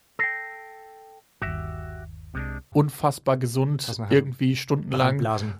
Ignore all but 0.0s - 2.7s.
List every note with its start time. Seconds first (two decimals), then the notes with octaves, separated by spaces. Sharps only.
0.19 A4 G5 E6 A#6 C7
1.42 G1 D#2 F#4 G4 E5
2.35 C2 C3 G#3 D4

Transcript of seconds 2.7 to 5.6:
unfassbar gesund, irgendwie stundenlang